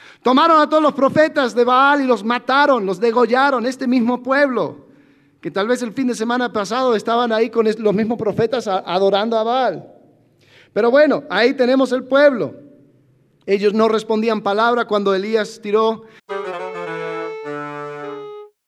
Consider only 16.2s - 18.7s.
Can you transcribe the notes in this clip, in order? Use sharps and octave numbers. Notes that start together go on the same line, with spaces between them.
G3 G#4
F#3
F3
F#3 A4
F3
E3
D3
G#4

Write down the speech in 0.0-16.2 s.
Tomaron a todos los profetas de Baal y los mataron, los degollaron, este mismo pueblo, que tal vez el fin de semana pasado estaban ahí con los mismos profetas adorando a Baal. Pero bueno, ahí tenemos el pueblo. Ellos no respondían palabra cuando Elías tiró